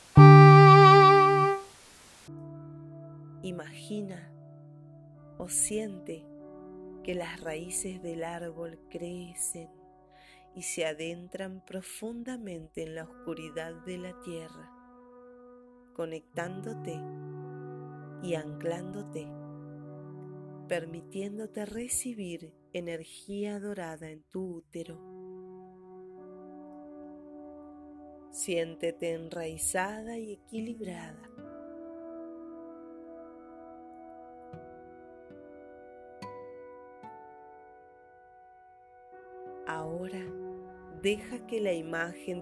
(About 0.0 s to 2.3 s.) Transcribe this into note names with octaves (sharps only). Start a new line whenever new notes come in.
D3 G4